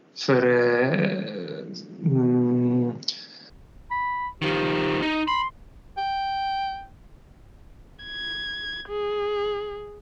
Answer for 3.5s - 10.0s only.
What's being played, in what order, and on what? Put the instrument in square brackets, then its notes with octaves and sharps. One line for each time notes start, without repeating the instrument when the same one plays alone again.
[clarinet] B5
[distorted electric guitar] D#3 F3 [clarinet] G4
[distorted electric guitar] D#4
[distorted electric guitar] B5 [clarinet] C6
[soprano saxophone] G5
[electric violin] G#6
G#4